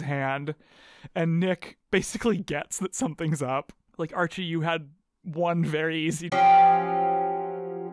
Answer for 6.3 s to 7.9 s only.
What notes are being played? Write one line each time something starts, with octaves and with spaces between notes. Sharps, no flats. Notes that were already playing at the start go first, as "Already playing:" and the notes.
F3 F#3 C#4 G4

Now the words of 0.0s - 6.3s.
hand. And Nick basically gets that something's up. Like, Archie, you had one very easy